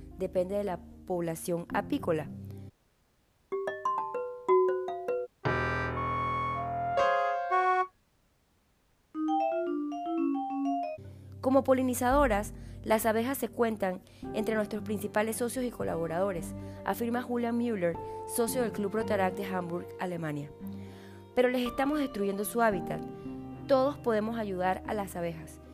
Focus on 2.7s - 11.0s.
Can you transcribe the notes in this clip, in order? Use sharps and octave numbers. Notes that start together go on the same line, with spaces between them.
G4
D#5
C6
A5
B4
F#4
C5
F5
B4
E1 G4
C#6
F5
G#4 C5 C#5
F#4 C#6
D#4
G5
E5
F4
D4
F5
E4
C#4
G5
C#4
F5
D#5